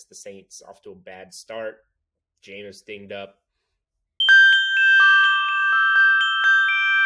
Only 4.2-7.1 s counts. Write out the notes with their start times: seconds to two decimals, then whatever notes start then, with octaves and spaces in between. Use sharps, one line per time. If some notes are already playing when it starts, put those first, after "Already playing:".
Already playing: G7
4.29 G6
4.53 G7
4.77 E7
5.00 D6
5.24 G7
5.49 E7
5.73 E6
5.96 G6
6.21 G7
6.44 G6
6.69 D7